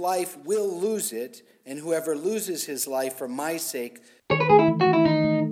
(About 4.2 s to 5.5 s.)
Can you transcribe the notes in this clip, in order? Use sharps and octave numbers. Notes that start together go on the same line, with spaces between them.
D#3 C#5
B4
A3 G#4
E4
E3
F#4
A3
E4
D#3 D#4
A3